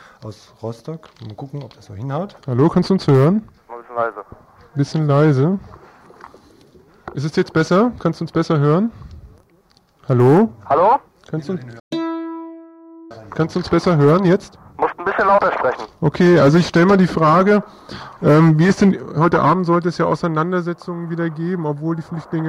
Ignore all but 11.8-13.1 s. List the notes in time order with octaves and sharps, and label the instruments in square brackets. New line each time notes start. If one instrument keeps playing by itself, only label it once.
[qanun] E4